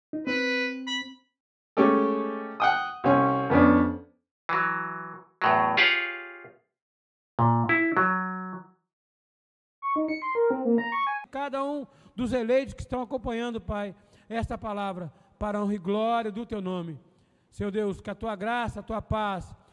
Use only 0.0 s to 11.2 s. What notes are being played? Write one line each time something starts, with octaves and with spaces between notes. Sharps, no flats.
D#4
C4 B4
B5
G#3 A3 C#4 G4 A4
F#5 G5 D#6
C2 C#4 C#5
F2 B3 C#4 D4
E3 F#3
E2 A2 F#3
F4 G4 G#4 C#5 F5 F#5
A#2
E4
F#3
C#6
D#4
C#7
C6
A#4
C4
A#3
A#5
C#6
G#5